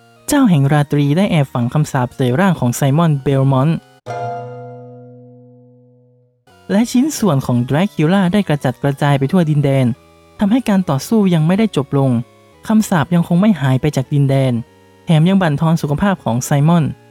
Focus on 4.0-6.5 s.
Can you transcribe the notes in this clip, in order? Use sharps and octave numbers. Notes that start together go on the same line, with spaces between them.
B2 D5 F5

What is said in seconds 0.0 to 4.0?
เจ้าแห่งราตรีได้แอบฝังคำสาปใส่ร่างของไซมอนเบลมอนต์